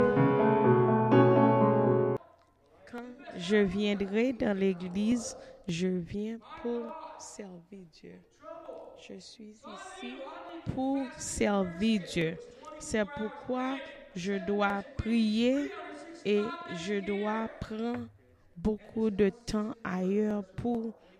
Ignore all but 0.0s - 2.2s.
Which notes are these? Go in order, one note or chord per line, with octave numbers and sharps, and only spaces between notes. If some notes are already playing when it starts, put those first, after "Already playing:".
Already playing: G#3 B3
C#3
A3
B2
A3
B2 C#4
A3 C#4
G#3
B2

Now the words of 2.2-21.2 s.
Quand je viendrai dans l'église, je viens pour servir Dieu. Je suis ici pour servir Dieu. C'est pourquoi je dois prier et je dois prendre beaucoup de temps ailleurs pour